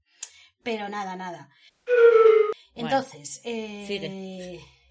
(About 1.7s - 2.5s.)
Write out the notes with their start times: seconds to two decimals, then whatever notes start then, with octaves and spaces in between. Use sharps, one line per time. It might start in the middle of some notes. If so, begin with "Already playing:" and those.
1.87 B4
1.96 A#4
2.11 A4
2.25 G#4